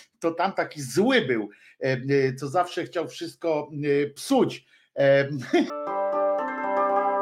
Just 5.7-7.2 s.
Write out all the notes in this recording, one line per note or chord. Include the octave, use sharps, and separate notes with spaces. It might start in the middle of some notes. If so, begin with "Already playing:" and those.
Already playing: D4 A4 D5
G3 G4 C5
D4 G4
C4 A4
C5
A4
G3
G4 C5
G3
G4